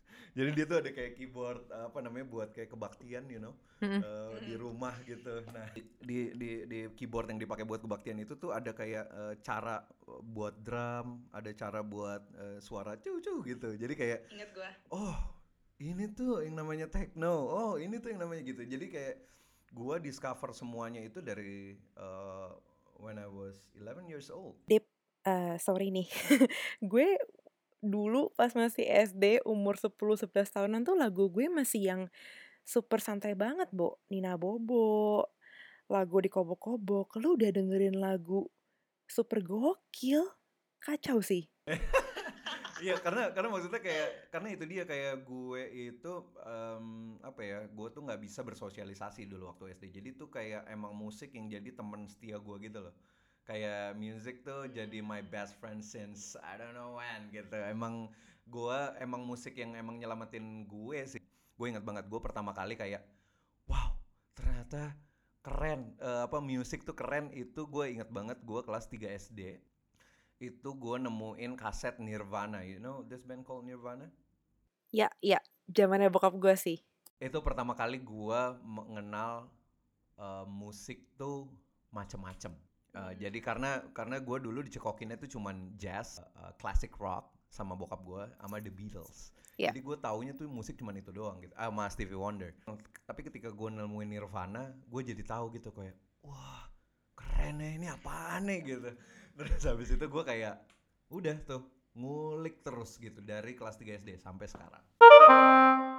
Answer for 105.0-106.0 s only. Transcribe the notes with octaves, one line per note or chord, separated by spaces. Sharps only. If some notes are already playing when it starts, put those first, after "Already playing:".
A#4
D5
D#5
C4